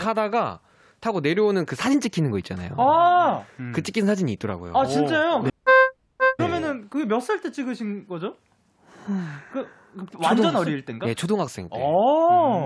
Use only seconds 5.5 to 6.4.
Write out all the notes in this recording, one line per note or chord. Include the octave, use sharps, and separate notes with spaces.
C5
C5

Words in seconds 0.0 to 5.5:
타다가 타고 내려오는 그 사진 찍히는 거 있잖아요. 아, 그 찍힌 사진이 있더라고요. 아 진짜요? 네.